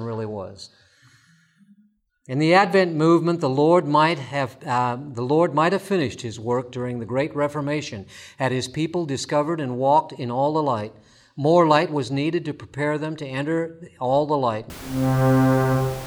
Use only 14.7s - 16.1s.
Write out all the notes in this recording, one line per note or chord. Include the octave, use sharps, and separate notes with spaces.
C3